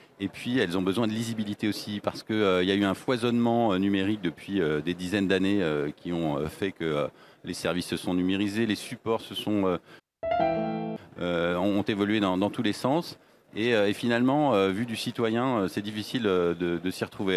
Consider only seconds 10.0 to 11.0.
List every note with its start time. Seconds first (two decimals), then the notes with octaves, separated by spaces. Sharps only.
10.23 E5
10.31 F5
10.39 E3 E5 G5
10.56 A3